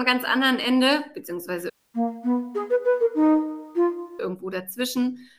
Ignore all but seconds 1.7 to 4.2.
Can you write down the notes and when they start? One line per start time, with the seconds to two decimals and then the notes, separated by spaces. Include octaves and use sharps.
1.94 A#3
2.23 B3
2.55 G#4
2.70 B4
2.84 B4
3.00 A#4
3.15 D#4
3.75 F4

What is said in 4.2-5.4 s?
irgendwo dazwischen,